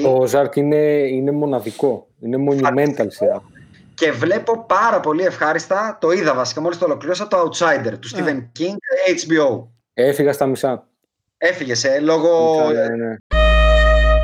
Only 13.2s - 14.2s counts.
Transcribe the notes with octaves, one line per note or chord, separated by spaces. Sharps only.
A1 D#5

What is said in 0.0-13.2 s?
Το Ozark είναι, είναι μοναδικό. Είναι monumental σειρά. Και βλέπω πάρα πολύ ευχάριστα, το είδα βασικά μόλις το ολοκλήρωσα, το Outsider του Stephen King HBO. Έφυγα στα μισά. Έφυγες ε, λόγω Ναι, ναι.